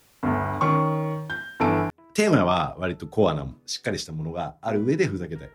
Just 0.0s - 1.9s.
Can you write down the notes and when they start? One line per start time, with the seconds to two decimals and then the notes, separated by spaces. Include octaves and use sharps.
0.23 G1 D2
0.61 D#3 C#4 C#6
1.30 G6
1.60 G1 E3 A4 G#5 A5 D7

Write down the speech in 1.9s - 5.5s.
テーマは割とコアな、しっかりしたものがある上でふざけたい。